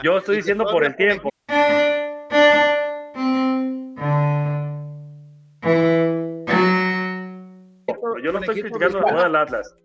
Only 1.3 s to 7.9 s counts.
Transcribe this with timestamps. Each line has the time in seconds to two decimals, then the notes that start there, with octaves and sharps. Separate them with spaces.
1.50 D4
2.32 D4
3.15 C4
3.99 D3
5.63 E3
6.47 F#3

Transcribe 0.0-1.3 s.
Yo estoy diciendo por el tiempo.